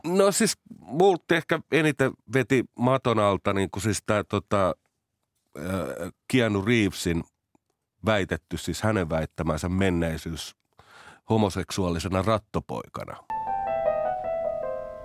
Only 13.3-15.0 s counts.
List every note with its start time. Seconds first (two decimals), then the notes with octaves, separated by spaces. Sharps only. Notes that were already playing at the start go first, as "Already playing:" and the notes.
Already playing: A5
13.47 G5
13.67 E5
13.86 D#5
14.05 F#5
14.24 E5
14.45 D#5
14.63 C5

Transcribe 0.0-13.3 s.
No siis multa ehkä eniten veti maton alta niin kuin siis tämä tota, Keanu Reevesin väitetty, siis hänen väittämänsä menneisyys homoseksuaalisena rattopoikana.